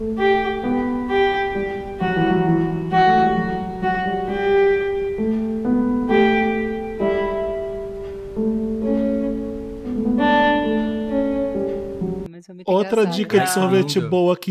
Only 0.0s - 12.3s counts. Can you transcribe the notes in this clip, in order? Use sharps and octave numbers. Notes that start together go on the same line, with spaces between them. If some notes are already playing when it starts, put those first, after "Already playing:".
Already playing: A3
G4
B3
G4
G3
F#3 F#4
E3
F#3
E3
F#3 F#4
A3
G3
F#3
F#3 F#4
G3
G3 G4
A3
B3
A3 G4
G3 E4
A3
A3 C#4
B3
A3
B3
D4
A3
C#4
G3
F#3